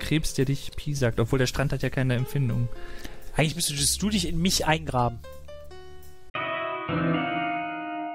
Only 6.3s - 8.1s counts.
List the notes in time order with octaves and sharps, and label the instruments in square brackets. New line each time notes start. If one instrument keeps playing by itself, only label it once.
[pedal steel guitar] E4 F#4 D#5
E3 C4 D4 D#4
D#4 F5 F#5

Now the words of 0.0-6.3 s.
Krebs, der dich Pi sagt, obwohl der Strand hat ja keine Empfindung. Eigentlich müsstest du dich in mich eingraben.